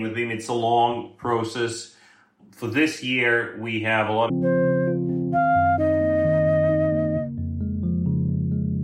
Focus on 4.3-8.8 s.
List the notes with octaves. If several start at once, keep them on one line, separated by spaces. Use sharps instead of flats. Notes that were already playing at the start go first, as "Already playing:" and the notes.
Already playing: C#3 F3 C4 F4
F3 C5
C#3
F4
C4
D#3 F5
F#2
D#4 D#5
A#3
D#3
F#2
D#4
A#3
C#3
F2
G#3
F3
C#3
F2
G#3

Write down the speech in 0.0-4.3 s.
with Beam. It's a long process. For this year, we have a lot